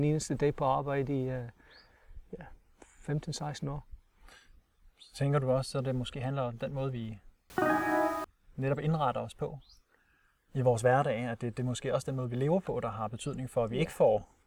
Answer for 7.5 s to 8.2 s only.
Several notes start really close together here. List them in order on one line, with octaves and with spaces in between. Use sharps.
F#4 D#4 D#5 G#5 E4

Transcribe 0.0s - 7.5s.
eneste dag på arbejde i øh, ja, 15-16 år. Så tænker du også, at det måske handler om den måde, vi